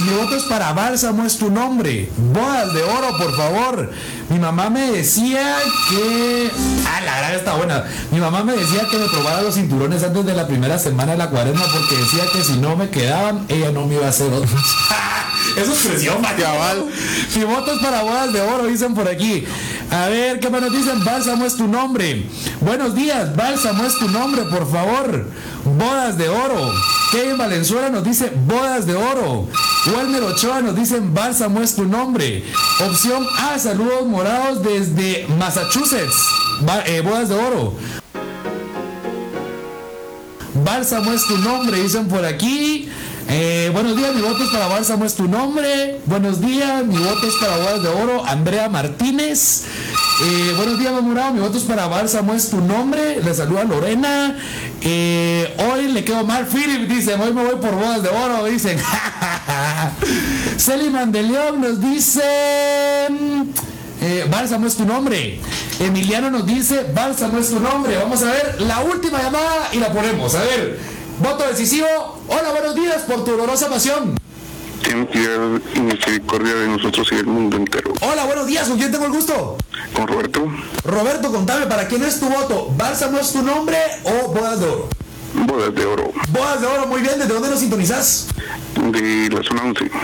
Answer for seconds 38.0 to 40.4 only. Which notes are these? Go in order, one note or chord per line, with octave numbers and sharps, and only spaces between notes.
C#3 F#3 C4 D#4 G#4
F3 G#3 D#4 F#4 A#4
F#3 C4 F4 G#4
F#3 A#3 F4 G#4
D#3 A#3 C#4 F#4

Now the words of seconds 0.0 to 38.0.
Mi voto es para Bálsamo es tu nombre. Bodas de oro, por favor. Mi mamá me decía que. Ah, la verdad está buena. Mi mamá me decía que me probara los cinturones antes de la primera semana de la cuaresma porque decía que si no me quedaban, ella no me iba a hacer otros. Eso es presión, voto es para bodas de oro, dicen por aquí. A ver, ¿qué más nos dicen? Bálsamo es tu nombre. Buenos días, Bálsamo es tu nombre, por favor. Bodas de oro. Kevin Valenzuela nos dice bodas de oro. Walmer Ochoa nos dice Bálsamo es tu nombre. Opción A, saludos morados desde Massachusetts. Eh, bodas de oro.